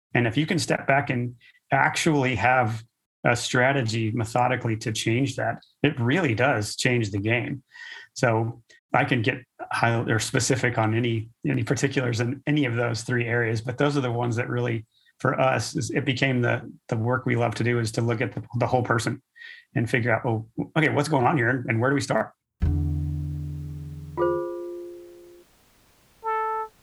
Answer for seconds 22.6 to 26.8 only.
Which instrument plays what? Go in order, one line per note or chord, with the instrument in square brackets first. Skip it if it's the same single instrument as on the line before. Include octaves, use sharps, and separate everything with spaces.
[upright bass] E2 D3
[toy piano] F4 G#4 C5
[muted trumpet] A4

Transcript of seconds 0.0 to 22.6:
And if you can step back and actually have a strategy methodically to change that, it really does change the game. So I can get high or specific on any any particulars in any of those three areas, but those are the ones that really for us it became the the work we love to do is to look at the, the whole person and figure out oh okay what's going on here and where do we start?